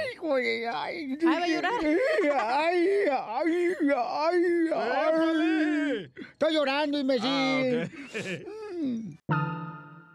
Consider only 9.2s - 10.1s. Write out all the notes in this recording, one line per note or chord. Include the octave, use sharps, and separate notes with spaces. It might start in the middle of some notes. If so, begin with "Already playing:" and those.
D3 E3 A5 D#6 F6